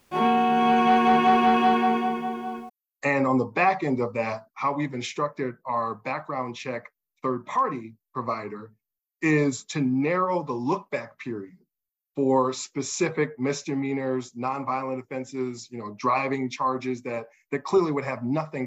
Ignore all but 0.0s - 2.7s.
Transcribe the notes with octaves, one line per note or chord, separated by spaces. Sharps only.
A#3 F#4